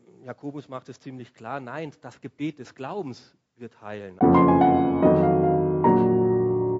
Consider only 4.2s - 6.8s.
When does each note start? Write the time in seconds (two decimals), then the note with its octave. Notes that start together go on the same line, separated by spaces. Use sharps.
4.21 F#1 F2 C#3 F3 F#5
4.35 C6
4.48 G#5
4.61 F#5
5.02 F2 D#3 F#3 D#5
5.23 F5
5.43 F5
5.84 A#1 A#2 F#3 A#5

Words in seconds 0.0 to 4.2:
Jakobus macht es ziemlich klar. Nein, das Gebet des Glaubens wird heilen.